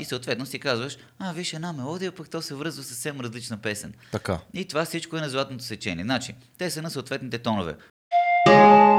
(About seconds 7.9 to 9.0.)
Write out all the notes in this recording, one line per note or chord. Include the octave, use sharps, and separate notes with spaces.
F5
G#3 C#5
A5